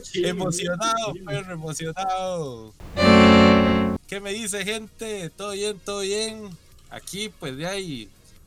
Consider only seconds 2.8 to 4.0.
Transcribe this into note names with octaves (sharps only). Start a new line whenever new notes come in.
F#2 F#3 A3 C4 D5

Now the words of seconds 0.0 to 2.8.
emocionado, perro, emocionado.